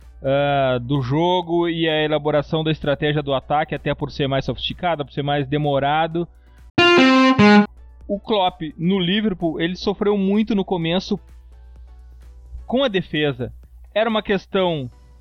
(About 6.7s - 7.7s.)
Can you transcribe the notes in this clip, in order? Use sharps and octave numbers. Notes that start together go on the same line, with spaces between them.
F4
C4
G#3